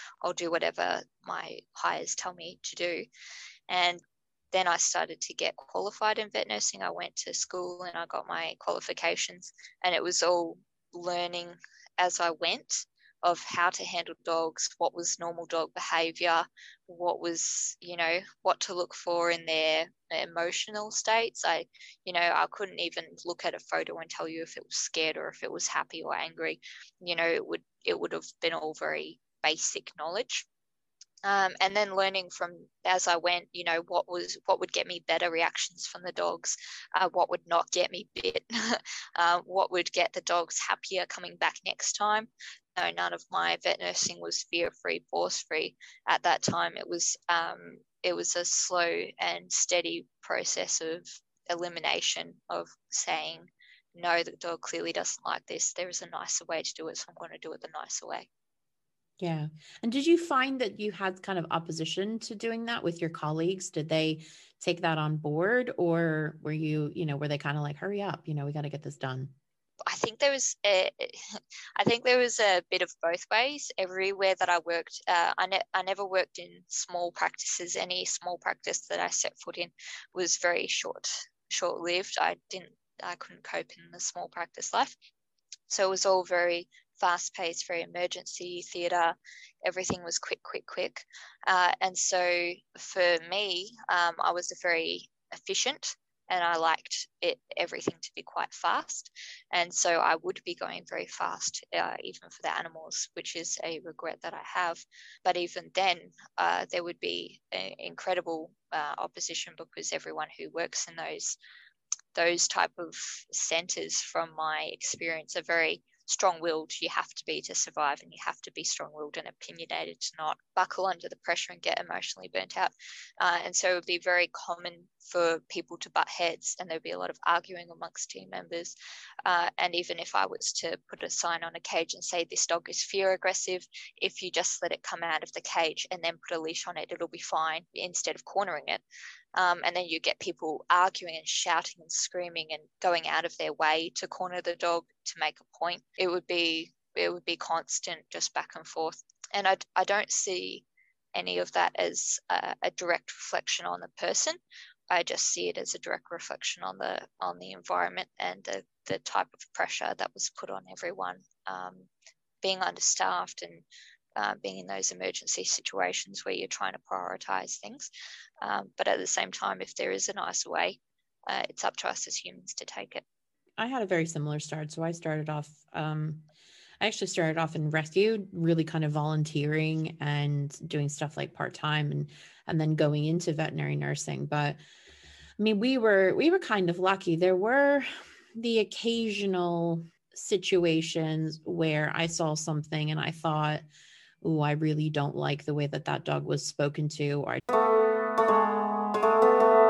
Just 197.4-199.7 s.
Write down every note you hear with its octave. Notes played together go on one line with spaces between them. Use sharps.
A3 B3
A3
G#3
G#3
A3
B3
A3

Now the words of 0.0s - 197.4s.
I'll do whatever my hires tell me to do. And then I started to get qualified in vet nursing. I went to school and I got my qualifications, and it was all learning as I went of how to handle dogs, what was normal dog behavior, what was, you know, what to look for in their emotional states. I, you know, I couldn't even look at a photo and tell you if it was scared or if it was happy or angry. You know, it would it would have been all very basic knowledge. Um, and then learning from as I went, you know, what was what would get me better reactions from the dogs, uh, what would not get me bit, uh, what would get the dogs happier coming back next time no, none of my vet nursing was fear free, force free. At that time, it was um, it was a slow and steady process of elimination of saying, no, the dog clearly doesn't like this. There is a nicer way to do it, so I'm going to do it the nicer way. Yeah. And did you find that you had kind of opposition to doing that with your colleagues? Did they take that on board or were you, you know, were they kind of like, hurry up, you know, we got to get this done? I think there was a, I think there was a bit of both ways. Everywhere that I worked, uh, I, ne- I never worked in small practices. Any small practice that I set foot in was very short short lived. I didn't I couldn't cope in the small practice life, so it was all very fast paced, very emergency theatre. Everything was quick, quick, quick, uh, and so for me, um, I was a very efficient and I liked it everything to be quite fast, and so I would be going very fast, uh, even for the animals, which is a regret that I have. But even then, uh, there would be incredible uh, opposition because everyone who works in those those type of centers, from my experience, are very strong-willed you have to be to survive and you have to be strong-willed and opinionated to not buckle under the pressure and get emotionally burnt out. Uh, and so it would be very common for people to butt heads and there'd be a lot of arguing amongst team members. Uh, and even if i was to put a sign on a cage and say this dog is fear aggressive if you just let it come out of the cage and then put a leash on it it'll be fine instead of cornering it um, and then you get people arguing and shouting and screaming and going out of their way to corner the dog to make a point. It would be it would be constant, just back and forth. And I, I don't see any of that as a, a direct reflection on the person. I just see it as a direct reflection on the on the environment and the the type of pressure that was put on everyone, um, being understaffed and uh, being in those emergency situations where you're trying to prioritize things. Um, but at the same time, if there is a nicer way, uh, it's up to us as humans to take it. I had a very similar start. So I started off, um, I actually started off in rescue, really kind of volunteering and doing stuff like part time, and and then going into veterinary nursing. But I mean, we were we were kind of lucky. There were the occasional situations where I saw something and I thought, oh, I really don't like the way that that dog was spoken to, or I